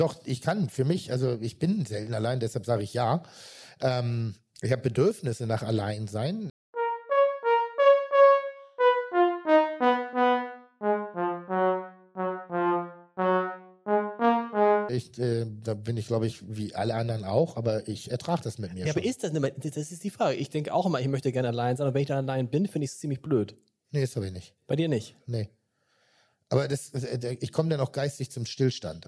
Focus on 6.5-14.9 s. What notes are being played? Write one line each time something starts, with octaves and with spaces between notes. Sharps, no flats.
A#4
C#5
A#4
C#5
C#5
B4
F4
D#4
B3
B3
G#3
F3
F#3
F#3
F3
F#3
G#3
A#3
G#3